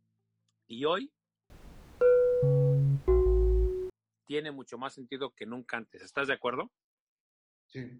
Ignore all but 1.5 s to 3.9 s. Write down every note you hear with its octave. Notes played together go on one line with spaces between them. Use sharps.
B4
C#3
A#1 F#4
A1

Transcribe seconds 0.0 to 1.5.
Y hoy